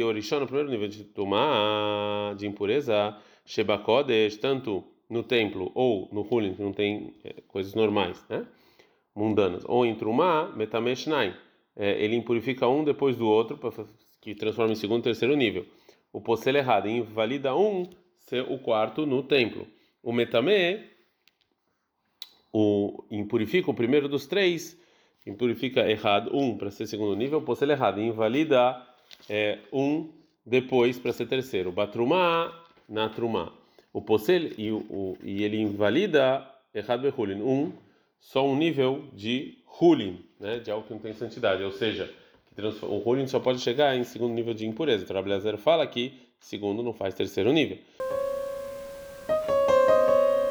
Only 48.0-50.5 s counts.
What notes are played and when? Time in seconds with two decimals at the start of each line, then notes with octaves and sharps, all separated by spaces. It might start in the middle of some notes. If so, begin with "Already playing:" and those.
Already playing: C5
48.11 C#5
49.29 D#5
49.48 C#5
49.68 C5
49.88 D#5
50.08 C#5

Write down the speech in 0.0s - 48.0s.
Orishon, no primeiro nível de tomar de impureza, Shebakodesh, tanto no templo ou no Hulin, que não tem é, coisas normais, né? mundanas, ou em Trumá, Metameshnai, é, ele impurifica um depois do outro, que transforma em segundo e terceiro nível. O Possel errado invalida um, ser o quarto no templo. O Metame o impurifica o primeiro dos três, impurifica errado um para ser segundo nível, possel errado, invalida é, um depois para ser terceiro. Batrumá na trumá. O possel e, o, e ele invalida errado behulin um só um nível de hulin, né, de algo que não tem santidade, ou seja, o hulin só pode chegar em segundo nível de impureza. Então, Rabelezer fala que segundo não faz terceiro nível.